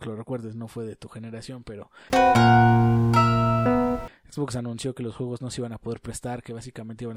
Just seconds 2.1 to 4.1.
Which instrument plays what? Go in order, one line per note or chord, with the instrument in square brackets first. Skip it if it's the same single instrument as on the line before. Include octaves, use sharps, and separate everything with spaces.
[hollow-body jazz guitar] C4 [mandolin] F#4 B4
[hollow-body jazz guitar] A#2 [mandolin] A#4 F#5
[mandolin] A#4 E5
[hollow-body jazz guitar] B3